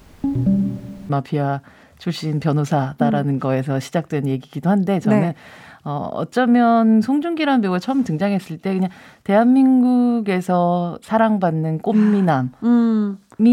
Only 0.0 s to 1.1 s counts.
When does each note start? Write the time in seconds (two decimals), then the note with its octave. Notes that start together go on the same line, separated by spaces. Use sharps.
0.24 C#4
0.35 B2
0.46 G3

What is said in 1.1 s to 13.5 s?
마피아 출신 변호사다라는 거에서 시작된 얘기기도 한데 저는 음. 네. 어, 어쩌면 송중기라는 배우가 처음 등장했을 때 그냥 대한민국에서 사랑받는 꽃미남이 음,